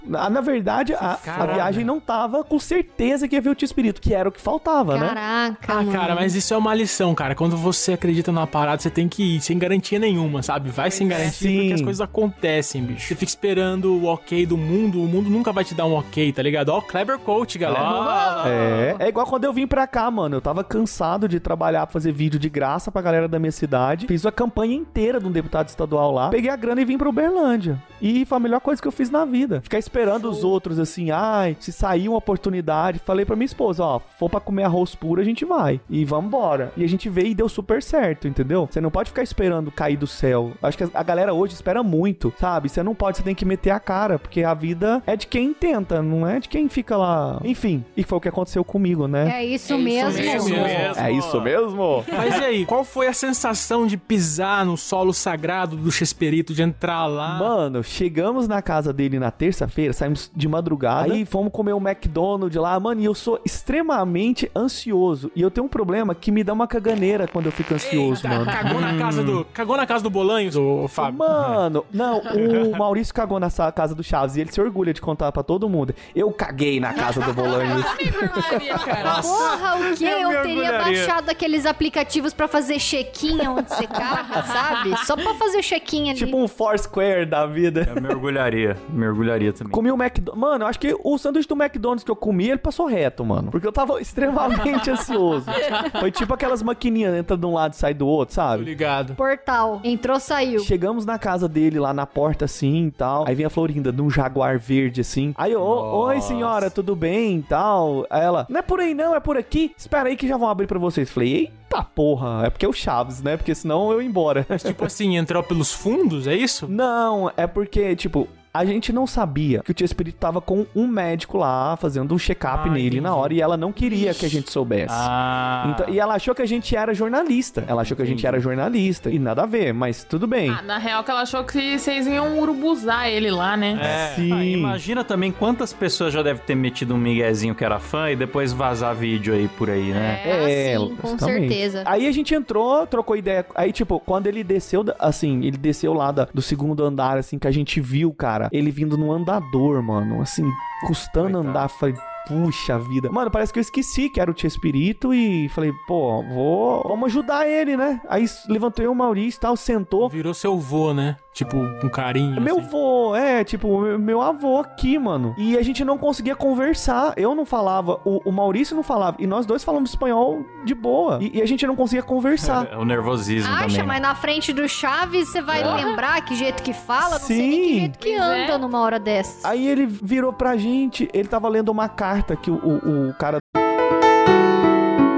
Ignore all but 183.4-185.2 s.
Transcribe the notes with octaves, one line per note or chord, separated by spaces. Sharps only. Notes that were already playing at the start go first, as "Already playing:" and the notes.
E4 A4
B4
E4
A4
G3 F#4
E4
C#4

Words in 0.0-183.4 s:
Na, na verdade, a, a viagem não tava com certeza que ia ver o Tio Espírito, que era o que faltava, né? Caraca, Ah, mano. cara, mas isso é uma lição, cara. Quando você acredita numa parada, você tem que ir sem garantia nenhuma, sabe? Vai sem garantia Sim. porque as coisas acontecem, bicho. Você fica esperando o ok do mundo, o mundo nunca vai te dar um ok, tá ligado? Ó, Kleber Coach, galera. É, é igual quando eu vim pra cá, mano. Eu tava cansado de trabalhar, pra fazer vídeo de graça pra galera da minha cidade. Fiz a campanha inteira de um deputado estadual lá. Peguei a grana e vim pra Uberlândia. E foi a melhor coisa que eu fiz na vida. Ficar esperando os outros assim, ai, se sair uma oportunidade. Falei pra minha esposa, ó, for pra comer arroz puro, a gente vai. E vambora. E a gente veio e deu super certo, entendeu? Você não pode ficar esperando cair do céu. Acho que a galera hoje espera muito, sabe? Você não pode, você tem que meter a cara, porque a vida é de quem tenta, não é de quem fica lá. Enfim, e foi o que aconteceu comigo, né? É isso É isso mesmo. mesmo. É isso mesmo? Mas e aí, qual foi a sensação de pisar no solo sagrado do Chesperito, de entrar lá? Mano, chegamos na casa dele na terça-feira, saímos de madrugada, aí fomos comer um McDonald's lá. Mano, e eu sou extremamente ansioso. E eu tenho um problema que me dá uma caganeira quando eu fico ansioso, Eita, mano. Cagou na casa do. Cagou na casa do Bolanhos, ô, ô Fábio? Mano, não, o Maurício cagou na sa- casa do Chaves e ele se orgulha de contar pra todo mundo. Eu caguei na casa do Bolanhos. Porra, o quê? Eu Eu, teria baixado aqueles aplicativos pra fazer check-in onde você caga, sabe? Só pra fazer o check-in ali. tipo um Foursquare da vida. Eu mergulharia, mergulharia também. Comi o McDonald's. Mano, eu acho que o sanduíche do McDonald's que eu comi, ele passou reto, mano. Porque eu tava extremamente ansioso. Foi tipo aquelas maquininhas, entra de um lado e sai do outro, Tô sabe? ligado. Portal. Entrou, saiu. Chegamos na casa dele, lá na porta, assim, e tal. Aí vem a Florinda, num jaguar verde, assim. Aí, "Ô, oi, senhora, tudo bem, e tal. Aí ela, não é por aí não, é por aqui. Espera aí que já vão abrir pra vocês. Falei, eita porra, é porque é o Chaves, né? Porque senão eu ia embora. Tipo assim, entrou pelos fundos, é isso? Não, é porque, tipo, a gente não sabia que o tio Espírito tava com um médico lá fazendo um check-up Ah, nele entendi. na hora e ela não queria que a gente soubesse. Ah. Então- e ela achou que a gente era jornalista. Ela achou que a gente era jornalista. E nada a ver, mas tudo bem. Ah, na real que ela achou que vocês iam urubuzar ele lá, né? É, Sim. ah, imagina também quantas pessoas já devem ter metido um miguezinho que era fã e depois vazar vídeo aí por aí, né? É, assim, com certeza. Aí a gente entrou, trocou ideia. Aí, tipo, quando ele desceu, da- assim, ele desceu lá da- do segundo andar, assim, que a gente viu, cara, ele vindo num andador, mano, assim, custando Coitado. andar. Falei, puxa vida. Mano, parece que eu esqueci que era o Tia Espírito e falei, pô, vou, vamos ajudar ele, né? Aí levantei o Maurício e tal, sentou. Virou seu vô, né? Tipo, com carinho. Meu assim. vô, é, tipo, meu, meu avô aqui, mano. E a gente não conseguia conversar. Eu não falava, o, o Maurício não falava. E nós dois falamos espanhol de boa. E, e a gente não conseguia conversar. É o nervosismo Acha, também. né? mas na frente do Chaves você vai lembrar que jeito que fala, não sei nem Sim. que jeito que Pois anda é. numa hora dessas. Aí ele virou pra gente, ele tava lendo uma carta que o, o, o cara